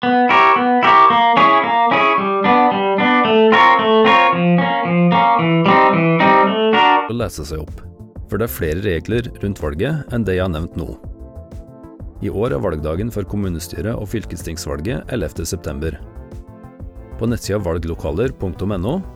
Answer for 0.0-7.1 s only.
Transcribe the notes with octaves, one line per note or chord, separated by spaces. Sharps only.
B3
E4 G4 A#4 C#5
B3
E4 G4 A#4 C#5
A#3
C#4 E4 G#4 C#5
A#3
C#4 E4 G#4 C#5
G3
B3 D4
G3
B3 D4
A3
C4 F4 A#4 C#5
A3
C4 F4 A#4 C#5
F3
A#3 C#4
F3
A#3 C#4
E3
G3 C4 D#4
E3
G3 C4 D#4
A3
D4 F#4 A#4